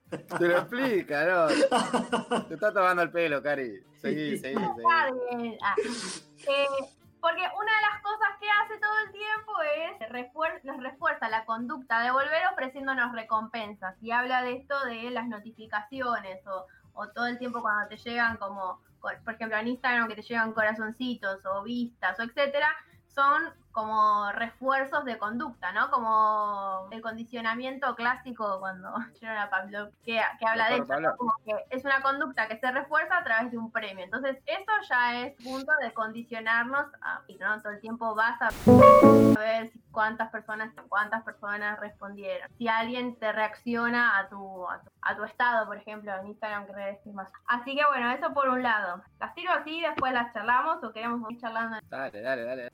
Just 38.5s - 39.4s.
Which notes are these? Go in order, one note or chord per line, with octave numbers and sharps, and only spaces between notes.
G2 B2 A3 B3
C5 D5 C#6
A#2 A3 C#4 E4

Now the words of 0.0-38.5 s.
Te lo explica, ¿no? Te está tomando el pelo, Cari. Seguí, seguí, Está seguí. Ah. Eh, porque una de las cosas que hace todo el tiempo es refuer- nos refuerza la conducta de volver ofreciéndonos recompensas. Y habla de esto de las notificaciones o, o todo el tiempo cuando te llegan como, co- por ejemplo, en Instagram que te llegan corazoncitos o vistas o etcétera, son como refuerzos de conducta, ¿no? Como el condicionamiento clásico cuando Pavlov, que, que habla de eso, como que es una conducta que se refuerza a través de un premio. Entonces, eso ya es punto de condicionarnos a, y no todo el tiempo vas a